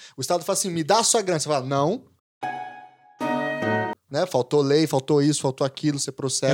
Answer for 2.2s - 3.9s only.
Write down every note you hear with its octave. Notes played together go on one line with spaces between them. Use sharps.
F#5 G#5
D3 B3 D#4 D#5
A2 F#3 D#4 F#4